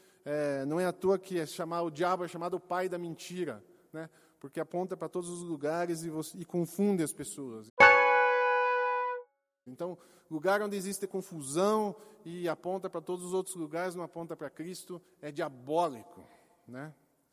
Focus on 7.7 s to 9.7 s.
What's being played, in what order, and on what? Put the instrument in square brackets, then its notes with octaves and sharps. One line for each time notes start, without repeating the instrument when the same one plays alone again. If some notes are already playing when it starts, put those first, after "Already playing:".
[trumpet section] B4 [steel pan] C#5 A5 [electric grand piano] G#5 F#6 [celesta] C#7